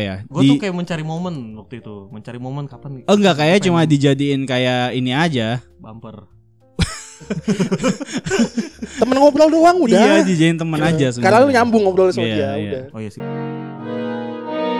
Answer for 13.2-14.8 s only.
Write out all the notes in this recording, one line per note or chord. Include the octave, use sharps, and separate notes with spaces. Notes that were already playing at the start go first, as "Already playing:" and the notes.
Already playing: C#3 F#3 A#3 D#4
A#2 A#3 D#4 G#4 B4
F#3 B3 D#4 A#4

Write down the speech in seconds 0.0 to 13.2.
ya? Gua di- tuh kayak mencari momen waktu itu. Mencari momen kapan Oh enggak kayak cuma dijadiin kayak ini aja. bumper. Temen ngobrol doang udah. Iya, dijadiin teman aja Karena lu nyambung ngobrol sama Iya, dia, iya. udah. Oh iya sih